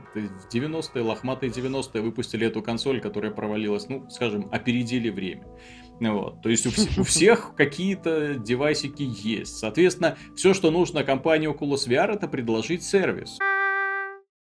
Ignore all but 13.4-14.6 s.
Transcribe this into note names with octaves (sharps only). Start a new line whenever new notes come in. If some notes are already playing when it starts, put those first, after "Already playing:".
Already playing: G4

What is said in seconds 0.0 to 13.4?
в 90-е, лохматые 90-е выпустили эту консоль, которая провалилась, ну, скажем, опередили время. Вот. То есть у, у всех какие-то девайсики есть. Соответственно, все, что нужно компании Oculus VR, это предложить сервис.